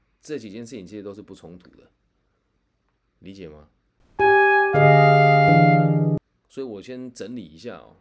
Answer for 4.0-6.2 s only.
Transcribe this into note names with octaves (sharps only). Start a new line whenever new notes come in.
G4 G#5
D3 G#4 D#5 F5
E3 D4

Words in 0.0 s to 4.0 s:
这几件事情其实都是不冲突的。理解吗？